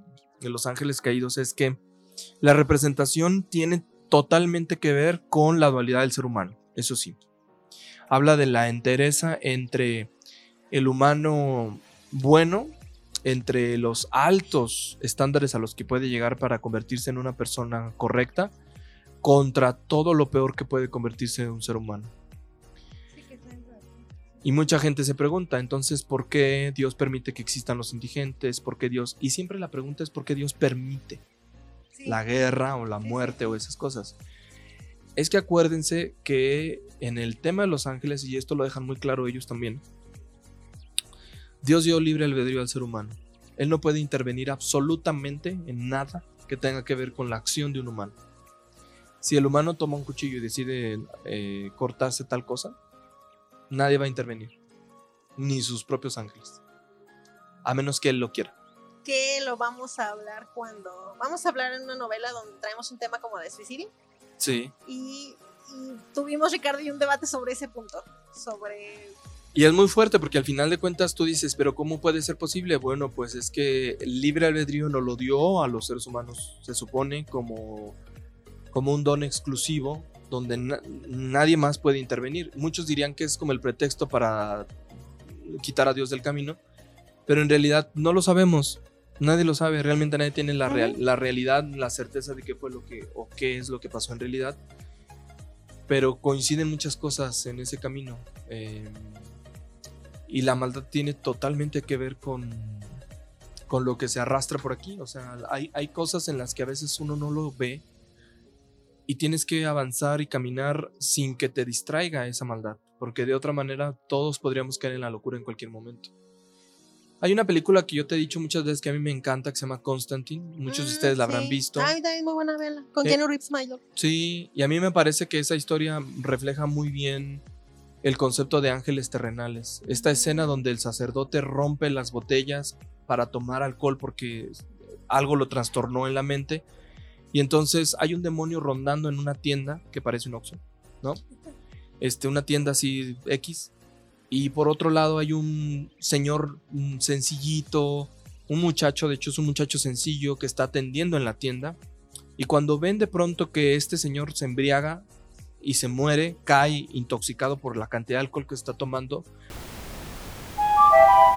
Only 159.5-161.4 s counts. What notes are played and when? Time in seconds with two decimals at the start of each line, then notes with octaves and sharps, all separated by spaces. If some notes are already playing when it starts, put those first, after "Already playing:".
160.58 G#5
160.77 D6
160.92 E5 G5
161.08 B5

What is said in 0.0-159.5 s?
los ángeles caídos, es que la representación tiene totalmente que ver con la dualidad del ser humano, eso sí. Habla de la entereza entre el humano bueno entre los altos estándares a los que puede llegar para convertirse en una persona correcta contra todo lo peor que puede convertirse en un ser humano. Y mucha gente se pregunta, entonces, ¿por qué Dios permite que existan los indigentes? ¿Por qué Dios? Y siempre la pregunta es ¿por qué Dios permite la guerra o la muerte o esas cosas? Es que acuérdense que en el tema de los ángeles, y esto lo dejan muy claro ellos también, Dios dio libre albedrío al ser humano. Él no puede intervenir absolutamente en nada que tenga que ver con la acción de un humano. Si el humano toma un cuchillo y decide eh, cortarse tal cosa, nadie va a intervenir, ni sus propios ángeles, a menos que él lo quiera. Que lo vamos a hablar cuando vamos a hablar en una novela donde traemos un tema como de suicidio. Sí. Y, y tuvimos Ricardo y un debate sobre ese punto, sobre y es muy fuerte porque al final de cuentas tú dices, pero ¿cómo puede ser posible? Bueno, pues es que el libre albedrío no lo dio a los seres humanos, se supone, como, como un don exclusivo donde nadie más puede intervenir. Muchos dirían que es como el pretexto para quitar a Dios del camino, pero en realidad no lo sabemos. Nadie lo sabe, realmente nadie tiene la, la realidad, la certeza de qué fue lo que o qué es lo que pasó en realidad. Pero coinciden muchas cosas en ese camino. Eh, y la maldad tiene totalmente que ver con, con lo que se arrastra por aquí. O sea, hay, hay cosas en las que a veces uno no lo ve y tienes que avanzar y caminar sin que te distraiga esa maldad, porque de otra manera todos podríamos caer en la locura en cualquier momento. Hay una película que yo te he dicho muchas veces que a mí me encanta, que se llama Constantine. Muchos de mm, ustedes la habrán visto. Ay, también muy buena vela. Con eh, Reeves Sí, y a mí me parece que esa historia refleja muy bien el concepto de ángeles terrenales. Esta escena donde el sacerdote rompe las botellas para tomar alcohol porque algo lo trastornó en la mente. Y entonces hay un demonio rondando en una tienda que parece un Oxxo, ¿no? este, una tienda así X. Y por otro lado hay un señor sencillito, un muchacho, de hecho es un muchacho sencillo que está atendiendo en la tienda. Y cuando ven de pronto que este señor se embriaga y se muere, cae intoxicado por la cantidad de alcohol que está tomando,